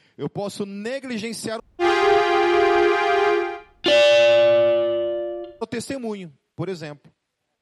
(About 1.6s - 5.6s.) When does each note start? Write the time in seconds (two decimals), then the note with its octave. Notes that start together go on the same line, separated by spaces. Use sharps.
1.79 F4 G4 G#4 G5
3.86 F4 D5